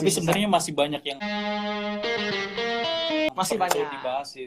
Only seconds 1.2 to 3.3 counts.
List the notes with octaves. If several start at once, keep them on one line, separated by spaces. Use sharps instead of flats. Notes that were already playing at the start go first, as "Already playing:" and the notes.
Already playing: G#3
A#3
G#3
G3
A#3
E4
D#4